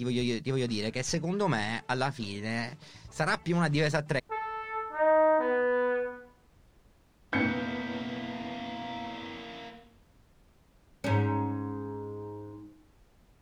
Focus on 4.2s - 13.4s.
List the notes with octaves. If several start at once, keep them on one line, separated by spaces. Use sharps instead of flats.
A4
D#4
B3
F#1 B2 A#3 C#4 E4 G6 C#7
G#2 C#4